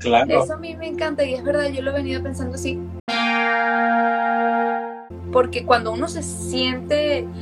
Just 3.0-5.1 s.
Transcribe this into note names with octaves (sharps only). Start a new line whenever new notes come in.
A#3 F5 G5 G#5 A#5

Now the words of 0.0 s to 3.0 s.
eso a mí me encanta y es verdad, yo lo he venido pensando así,